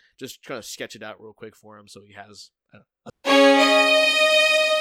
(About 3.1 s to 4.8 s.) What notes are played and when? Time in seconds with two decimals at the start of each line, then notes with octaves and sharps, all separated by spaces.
3.26 C#4 G#4 C#5
3.58 D#5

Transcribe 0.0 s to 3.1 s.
just kind of sketch it out real quick for him so he has a, a